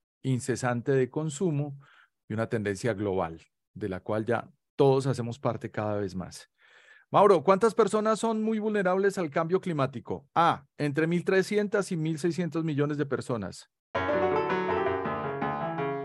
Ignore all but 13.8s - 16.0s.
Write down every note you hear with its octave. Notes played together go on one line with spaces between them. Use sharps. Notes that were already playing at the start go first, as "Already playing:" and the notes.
F#2 C#4
F#3 D4
F#4
D3 A4
F#3 B4
F#2 A4
G4
F#2
D2
C#3
D2
E3
C#3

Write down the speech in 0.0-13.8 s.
incesante de consumo y una tendencia global, de la cual ya todos hacemos parte cada vez más. Mauro, ¿cuántas personas son muy vulnerables al cambio climático? A, entre 1.300 y 1.600 millones de personas.